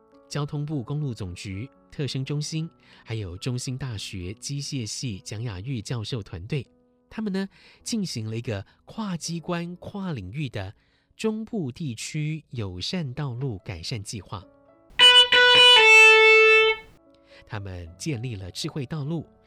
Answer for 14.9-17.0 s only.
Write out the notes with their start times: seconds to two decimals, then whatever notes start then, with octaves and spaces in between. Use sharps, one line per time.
15.01 B4
15.33 B4
15.56 B4
15.76 A4